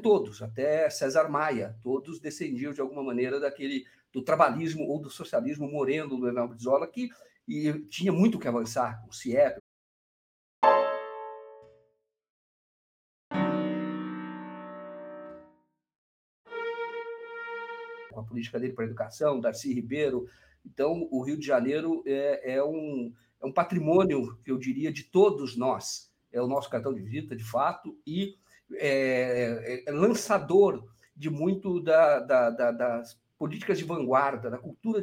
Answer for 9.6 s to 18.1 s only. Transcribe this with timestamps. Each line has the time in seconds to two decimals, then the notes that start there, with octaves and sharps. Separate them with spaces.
10.63 A4 C#5 D#5 A5 C6
13.31 D#3 F#3 B3 D4
16.49 A#4
17.20 A#4